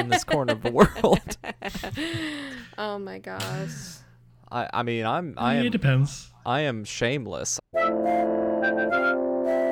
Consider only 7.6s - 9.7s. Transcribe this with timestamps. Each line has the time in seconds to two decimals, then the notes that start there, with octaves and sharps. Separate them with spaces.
7.75 F2 D3 A3 E4 E5
8.04 F5
8.61 G5
8.76 G5
8.89 C3 G3 C4 F4 F5
9.46 E5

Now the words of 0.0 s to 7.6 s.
In This Corner of the World? oh my gosh I, I mean, I'm I I mean, am it depends. I am shameless.